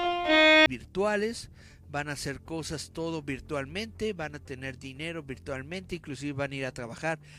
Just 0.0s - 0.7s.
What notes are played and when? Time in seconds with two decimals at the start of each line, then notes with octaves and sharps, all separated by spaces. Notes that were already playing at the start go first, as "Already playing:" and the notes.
Already playing: F4
0.26 D#4